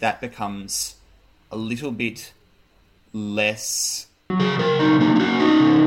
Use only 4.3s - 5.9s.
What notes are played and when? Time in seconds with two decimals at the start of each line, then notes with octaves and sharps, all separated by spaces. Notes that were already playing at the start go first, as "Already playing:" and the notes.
Already playing: F#3
4.39 C#3 G#4
4.59 C#3 A#4
4.79 F#3 D#4
5.00 A#3 D#4
5.16 D#4
5.19 C#4 F#4
5.40 C#4 D#4
5.60 C#3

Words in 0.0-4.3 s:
that becomes a little bit less